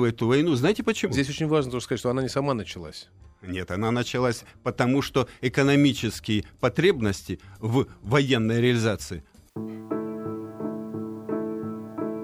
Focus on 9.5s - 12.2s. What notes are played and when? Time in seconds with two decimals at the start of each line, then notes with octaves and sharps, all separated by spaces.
9.56 A2
9.91 A3 E4
10.25 A2
10.60 A3 E4
10.94 A2
11.29 A3 E4
11.63 A2
11.98 A3 E4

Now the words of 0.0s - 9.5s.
эту войну. Знаете почему? Здесь очень важно тоже сказать, что она не сама началась. Нет, она началась потому, что экономические потребности в военной реализации